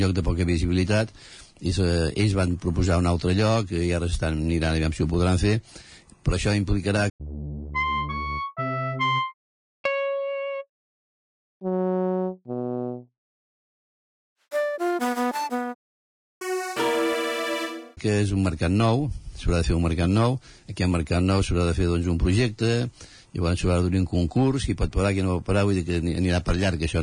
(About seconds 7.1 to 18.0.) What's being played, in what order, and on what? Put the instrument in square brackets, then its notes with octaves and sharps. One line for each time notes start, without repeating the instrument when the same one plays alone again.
[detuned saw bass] D2
[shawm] C6
C#6
[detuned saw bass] C3 [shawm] E5
[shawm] C6
[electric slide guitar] C#5
[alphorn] F#3
B2
[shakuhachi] D5
F4
B3
B3
A5
B3
[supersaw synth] F#4
[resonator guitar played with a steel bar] A#3 B3 A#4 [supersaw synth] E4 D5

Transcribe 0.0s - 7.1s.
lloc de poca visibilitat i eh, ells van proposar un altre lloc i ara estan mirant aviam si ho podran fer però això implicarà